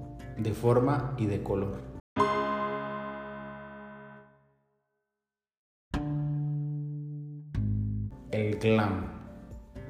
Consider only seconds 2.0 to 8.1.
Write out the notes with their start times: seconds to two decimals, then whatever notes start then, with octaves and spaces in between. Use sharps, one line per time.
2.16 C#2 G#4 C6
5.94 D3
7.55 G#1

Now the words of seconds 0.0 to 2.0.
de forma y de color,